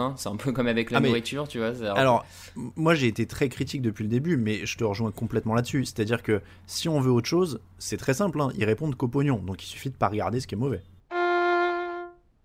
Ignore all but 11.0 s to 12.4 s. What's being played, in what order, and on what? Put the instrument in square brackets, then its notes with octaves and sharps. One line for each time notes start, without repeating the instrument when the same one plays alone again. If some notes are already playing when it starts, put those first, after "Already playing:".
[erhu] F4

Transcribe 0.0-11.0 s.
hein. C'est un peu comme avec la Ah, mais- nourriture, tu vois. Alors, moi j'ai été très critique depuis le début, mais je te rejoins complètement là-dessus. C'est-à-dire que si on veut autre chose, c'est très simple, hein, ils répondent qu'au pognon. Donc il suffit de pas regarder ce qui est mauvais.